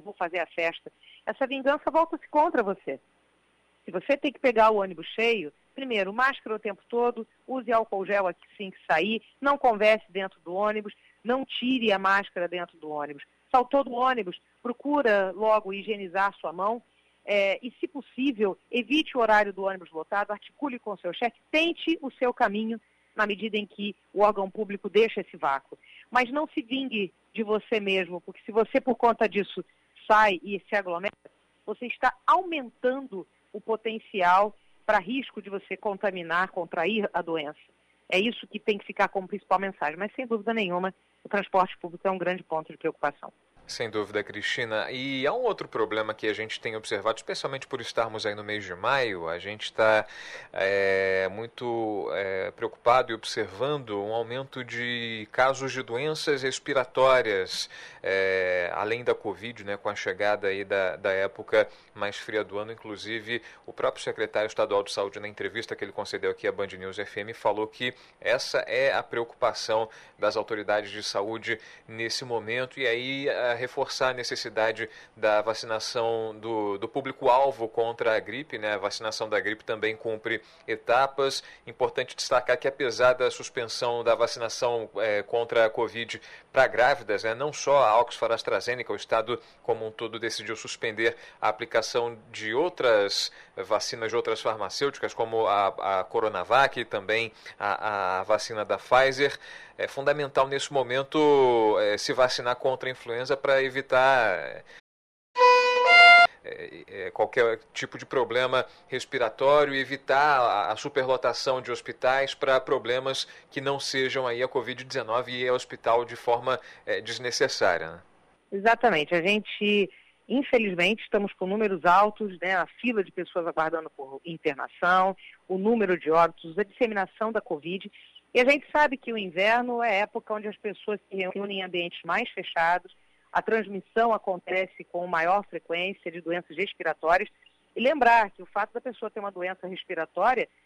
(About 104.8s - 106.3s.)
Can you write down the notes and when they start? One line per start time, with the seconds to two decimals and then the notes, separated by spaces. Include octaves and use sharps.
105.37 B4
105.86 F5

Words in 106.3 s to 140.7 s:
é, é, qualquer tipo de problema respiratório evitar a, a superlotação de hospitais para problemas que não sejam aí a Covid-19 e ao hospital de forma é, desnecessária. Né? Exatamente. A gente, infelizmente, estamos com números altos, né? a fila de pessoas aguardando por internação, o número de óbitos, a disseminação da Covid. E a gente sabe que o inverno é época onde as pessoas se reúnem em ambientes mais fechados, a transmissão acontece com maior frequência de doenças respiratórias. E lembrar que o fato da pessoa ter uma doença respiratória